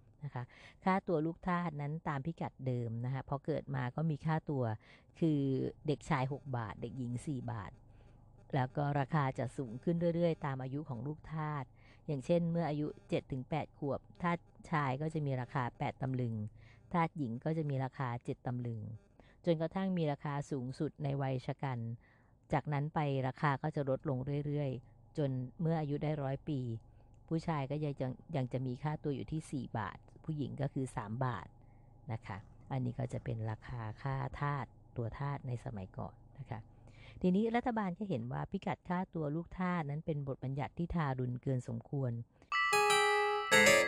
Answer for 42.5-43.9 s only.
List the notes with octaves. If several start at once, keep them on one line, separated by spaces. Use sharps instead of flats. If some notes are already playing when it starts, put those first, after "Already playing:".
D6 E6 B6
G#4 G#5
G5 E6
G#2 A4 F#5 A#5 G#6 B6 C7
F2 D#4 C#5 D5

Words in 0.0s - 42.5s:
นะคะค่าตัวลูกทาสนั้นตามพิกัดเดิมนะคะพอเกิดมาก็มีค่าตัวคือ เด็กชาย 6 บาท เด็กหญิง 4 บาท แล้วก็ราคาจะสูงขึ้นเรื่อยๆ ตามอายุของลูกทาสอย่างเช่น เมื่ออายุ 7-8 ขวบทาส ชายก็จะมีราคา 8 ตำลึง ทาสหญิงก็จะมีราคา 7 ตำลึง จนกระทั่งมีราคาสูงสุดในวัยชะกันจากนั้นไปราคาก็จะลดลงเรื่อยๆ จนเมื่ออายุได้ร้อยปี ผู้ชายก็ยังจะยังจะมีค่าตัวอยู่ที่ 4 บาท ผู้หญิงก็คือ 3 บาท นะคะอันนี้ก็จะเป็นราคาค่าทาสตัวทาสในสมัยก่อนนะคะทีนี้รัฐบาลก็เห็นว่าพิกัดค่าตัวลูกทาสนั้นเป็นบทบัญญัติที่ทารุณเกินสมควร